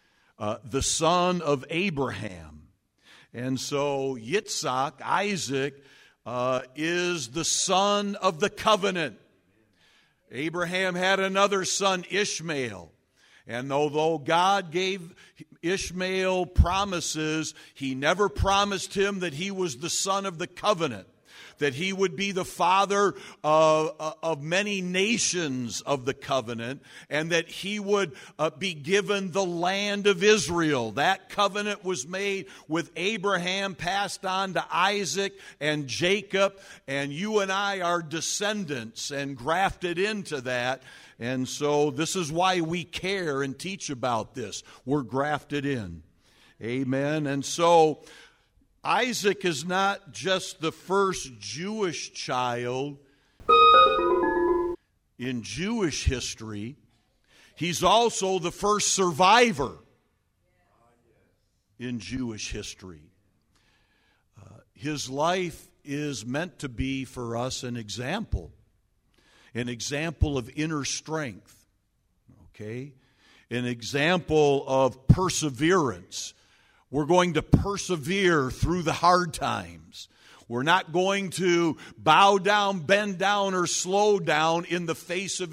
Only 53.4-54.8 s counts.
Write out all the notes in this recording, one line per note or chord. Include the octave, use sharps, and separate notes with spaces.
A#4 D#6
A#4
C5
A4
F4
F#4
D#4
F4
F#4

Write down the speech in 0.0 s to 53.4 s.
uh, the son of Abraham. And so Yitzhak, Isaac, uh, is the son of the covenant. Abraham had another son, Ishmael. And although God gave Ishmael promises, he never promised him that he was the son of the covenant that he would be the father of, of many nations of the covenant, and that he would uh, be given the land of Israel. That covenant was made with Abraham, passed on to Isaac and Jacob, and you and I are descendants and grafted into that. And so this is why we care and teach about this. We're grafted in. Amen. And so Isaac is not just the first Jewish child